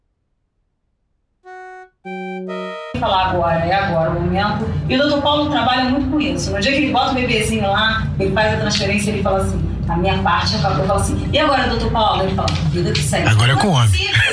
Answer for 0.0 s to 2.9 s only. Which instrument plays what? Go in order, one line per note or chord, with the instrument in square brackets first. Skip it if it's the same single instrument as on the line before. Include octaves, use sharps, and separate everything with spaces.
[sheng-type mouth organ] F#4
[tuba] F#3 [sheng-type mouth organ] G5
[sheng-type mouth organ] A#4 D#5 E5